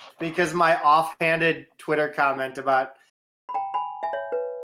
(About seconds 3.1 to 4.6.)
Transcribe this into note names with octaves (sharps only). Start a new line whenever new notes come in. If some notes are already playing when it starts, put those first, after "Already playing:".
B5
G5 A#5
G#5 B5
E5 G#5
C#5 E5
B4